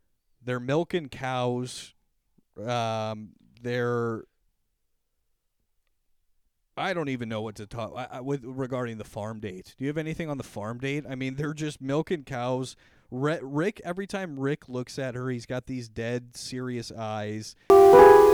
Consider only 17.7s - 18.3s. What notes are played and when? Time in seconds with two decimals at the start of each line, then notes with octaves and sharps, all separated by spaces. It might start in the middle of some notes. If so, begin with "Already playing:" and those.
Already playing: F4 G4
17.93 B4
17.99 G#4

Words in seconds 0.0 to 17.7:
They're milking cows. Um, they're I don't even know what to talk I, I, with regarding the farm date. Do you have anything on the farm date? I mean, they're just milking cows. Rick, every time Rick looks at her, he's got these dead, serious eyes.